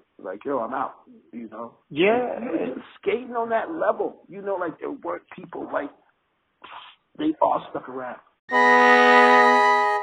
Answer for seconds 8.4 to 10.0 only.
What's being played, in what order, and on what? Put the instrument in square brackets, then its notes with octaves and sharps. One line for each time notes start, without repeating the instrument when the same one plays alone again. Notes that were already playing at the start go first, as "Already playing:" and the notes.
[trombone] B3 [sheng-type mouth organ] G#4 D#5 [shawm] B5 [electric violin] A#6